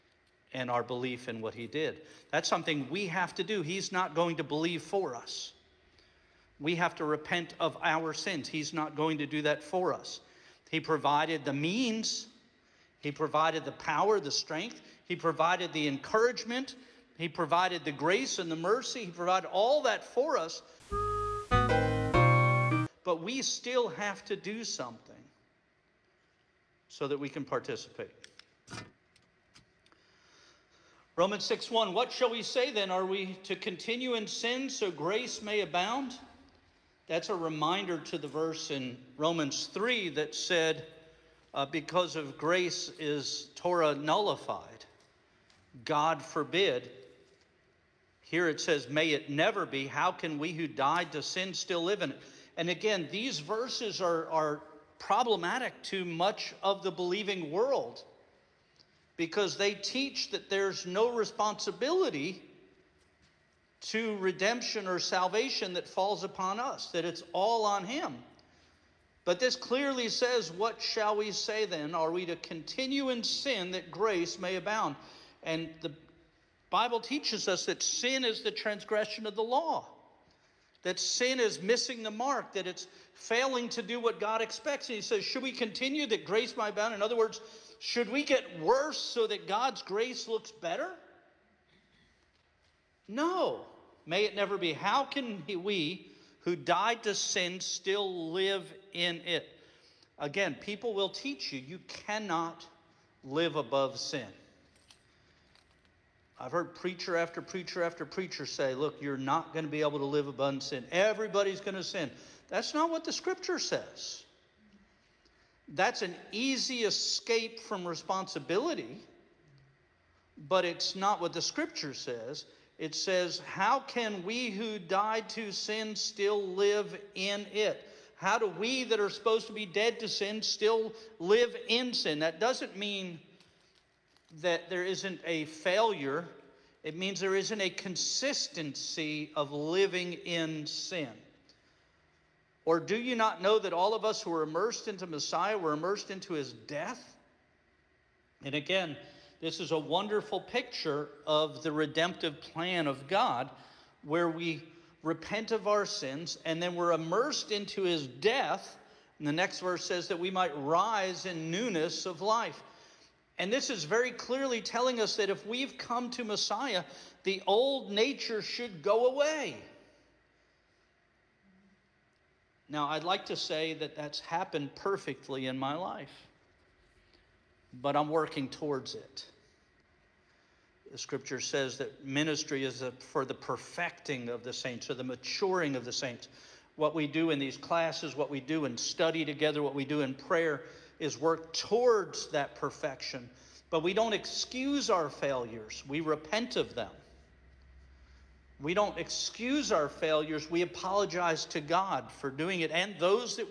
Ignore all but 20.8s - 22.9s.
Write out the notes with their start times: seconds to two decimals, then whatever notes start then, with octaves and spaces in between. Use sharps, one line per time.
20.92 G#1 G#4
21.51 A1 A2 B3 F#4
21.69 D#3 C4 B4 C5 G5
22.14 B2 G3 D#4 F4 C5 C#6
22.71 D#3 D6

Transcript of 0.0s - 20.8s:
and our belief in what he did. That's something we have to do. He's not going to believe for us. We have to repent of our sins. He's not going to do that for us. He provided the means, He provided the power, the strength, He provided the encouragement, He provided the grace and the mercy, He provided all that for us